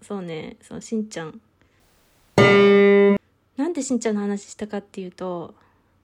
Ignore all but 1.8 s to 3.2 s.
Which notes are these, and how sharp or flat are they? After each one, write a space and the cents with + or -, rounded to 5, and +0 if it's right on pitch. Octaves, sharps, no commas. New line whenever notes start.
G3 +40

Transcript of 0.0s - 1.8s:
そうね、そのしんちゃん。